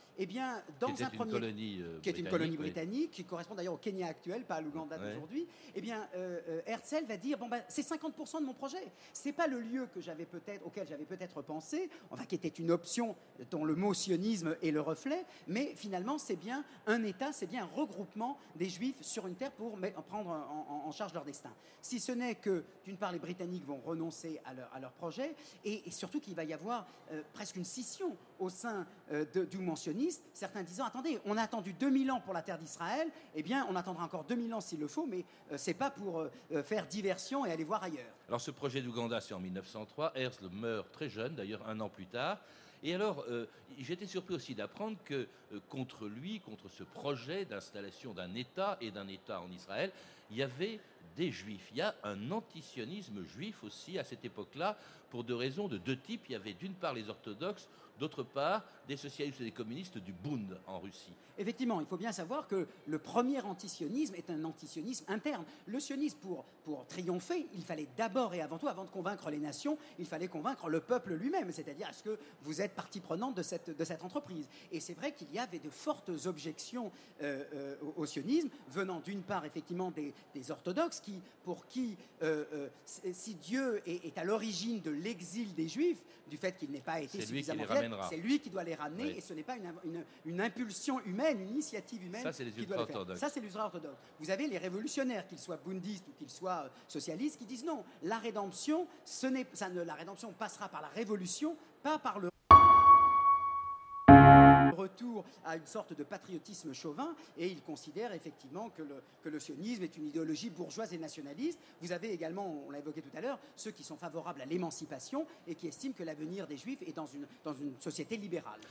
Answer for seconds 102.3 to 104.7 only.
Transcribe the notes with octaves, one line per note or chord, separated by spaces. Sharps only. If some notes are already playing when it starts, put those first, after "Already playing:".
C#6
C#2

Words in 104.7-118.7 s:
retour à une sorte de patriotisme chauvin, et il considère effectivement que le, sionisme est une idéologie bourgeoise et nationaliste. Vous avez également, on l'a évoqué tout à l'heure, ceux qui sont favorables à l'émancipation et qui estiment que l'avenir des Juifs est dans une, dans une société libérale.